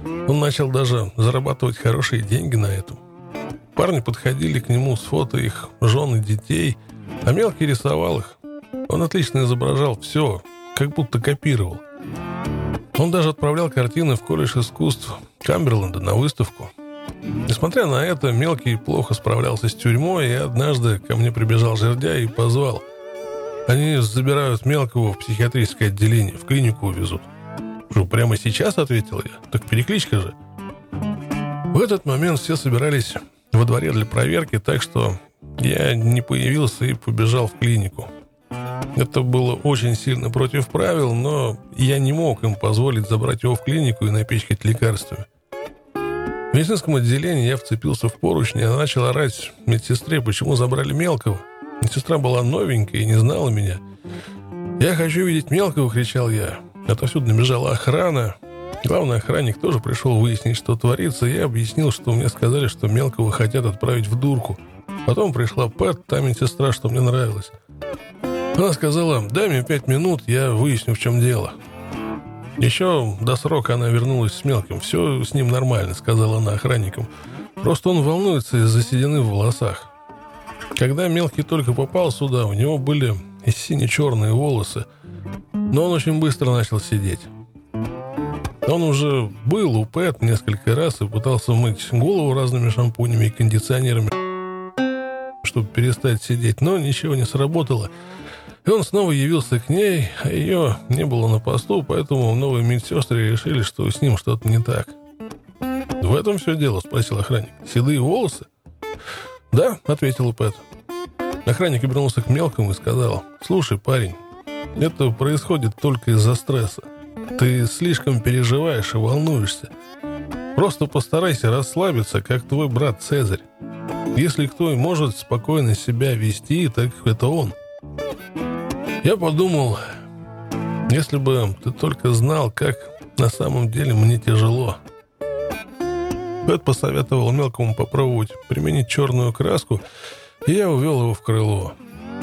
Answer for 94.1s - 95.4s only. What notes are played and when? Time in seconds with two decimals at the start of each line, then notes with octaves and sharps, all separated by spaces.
94.12 F#3
94.78 C4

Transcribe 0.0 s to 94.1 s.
Он начал даже зарабатывать хорошие деньги на этом. Парни подходили к нему с фото их жен и детей, а мелкий рисовал их. Он отлично изображал все, как будто копировал. Он даже отправлял картины в колледж искусств Камберленда на выставку. Несмотря на это, мелкий плохо справлялся с тюрьмой, и однажды ко мне прибежал жердя и позвал. Они забирают мелкого в психиатрическое отделение, в клинику увезут. «Ну, прямо сейчас?»— ответил я. «Так перекличка же». В этот момент все собирались во дворе для проверки, так что я не появился и побежал в клинику. Это было очень сильно против правил, но я не мог им позволить забрать его в клинику и напичкать лекарствами. В медицинском отделении я вцепился в поручни и начал орать медсестре, почему забрали мелкого. Медсестра была новенькая и не знала меня. «Я хочу видеть мелкого!»— кричал я. Отовсюду набежала охрана. Главный охранник тоже пришел выяснить, что творится, я объяснил, что мне сказали, что мелкого хотят отправить в дурку. Потом пришла Пэт, та медсестра, что мне нравилось. Она сказала, дай мне пять минут, я выясню, в чем дело. Еще до срока она вернулась с мелким. Все с ним нормально, сказала она охранникам. Просто он волнуется из-за седины в волосах. Когда мелкий только попал сюда, у него были сине-черные волосы– но он очень быстро начал сидеть. Он уже был у Пэт несколько раз и пытался мыть голову разными шампунями и кондиционерами,